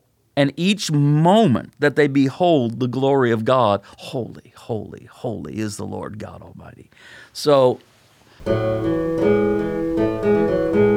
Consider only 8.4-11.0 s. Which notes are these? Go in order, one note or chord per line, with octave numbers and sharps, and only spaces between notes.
A2 F#3
E3
F#3
A2 G#3
E3
A2 A3
G#3
E3
F#3
A2 G#3